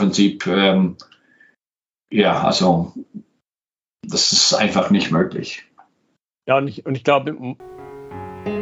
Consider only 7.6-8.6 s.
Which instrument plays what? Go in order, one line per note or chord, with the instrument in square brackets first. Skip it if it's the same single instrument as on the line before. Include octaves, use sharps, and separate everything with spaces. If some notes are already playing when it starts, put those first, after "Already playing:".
Already playing: [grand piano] C#3 F#4
C#3
F#2
[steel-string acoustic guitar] G#3